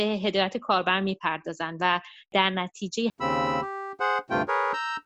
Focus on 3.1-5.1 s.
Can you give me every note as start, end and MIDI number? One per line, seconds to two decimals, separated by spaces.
3.20 3.61 39
3.20 3.61 49
3.20 3.61 60
3.20 3.61 83
3.20 3.61 88
3.62 3.92 67
4.00 4.18 68
4.00 4.18 72
4.00 4.18 78
4.30 4.42 38
4.30 4.42 43
4.30 4.42 48
4.30 4.42 57
4.30 4.42 65
4.30 4.42 79
4.48 4.72 68
4.48 4.72 70
4.48 4.72 71
4.48 4.72 73
4.73 4.97 82
4.73 4.97 88
4.73 4.97 91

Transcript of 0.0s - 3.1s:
هدایت کاربر می‌پردازند و در نتیجه